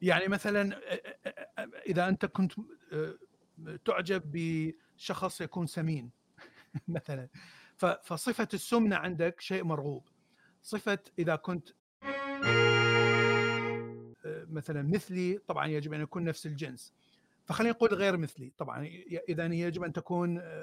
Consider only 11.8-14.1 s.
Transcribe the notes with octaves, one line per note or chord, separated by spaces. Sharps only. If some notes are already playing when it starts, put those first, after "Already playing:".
C#4
A#2 G#4 A#4 F6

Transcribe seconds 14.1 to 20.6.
مثلا مثلي طبعا يجب أن يكون نفس الجنس. فخلينا نقول غير مثلي طبعا إذا يجب أن تكون